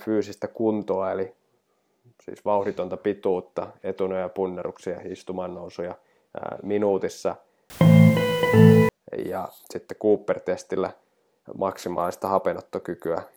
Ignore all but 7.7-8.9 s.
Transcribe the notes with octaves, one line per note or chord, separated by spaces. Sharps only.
A2 E3 C5
B4
B4
A2 E3 A4
B4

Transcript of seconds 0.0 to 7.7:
fyysistä kuntoa, eli siis vauhditonta pituutta, etunoja, punneruksia, istumannousuja ää, minuutissa